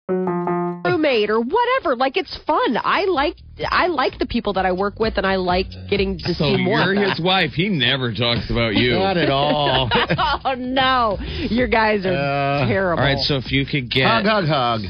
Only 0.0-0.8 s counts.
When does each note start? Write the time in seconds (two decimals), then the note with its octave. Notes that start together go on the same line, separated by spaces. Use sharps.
0.09 F#3
0.27 F3
0.47 F3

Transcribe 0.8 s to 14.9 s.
roommate, or whatever. Like it's fun. I like I like the people that I work with, and I like getting to So see more. you're of that. his wife. He never talks about you. Not at all. oh no, your guys are Uh, terrible. All right, so if you could get hug, hug, hug.